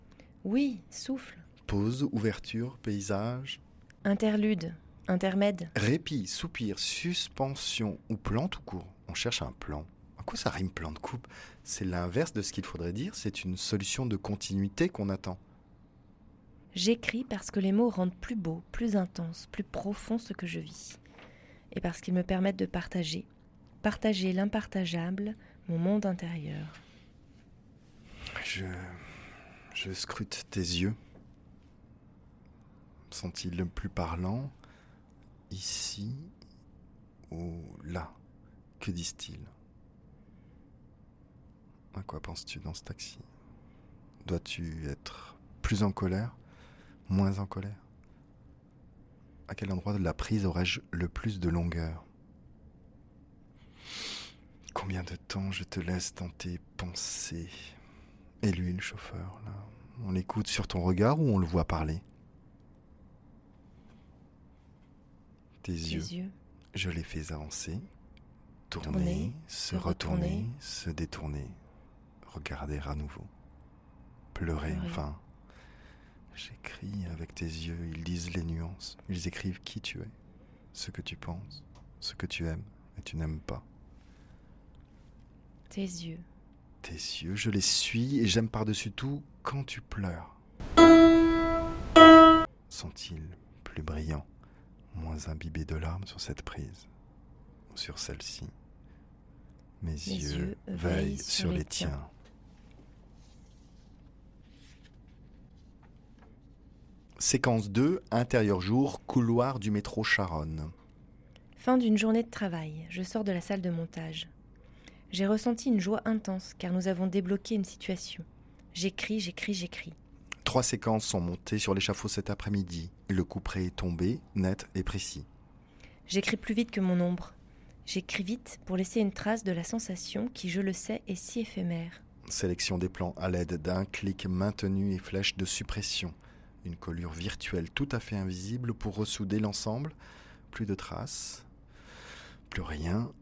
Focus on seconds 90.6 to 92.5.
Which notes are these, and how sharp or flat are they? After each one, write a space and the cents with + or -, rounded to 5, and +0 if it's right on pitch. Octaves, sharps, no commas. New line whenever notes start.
E4 +0
E4 -35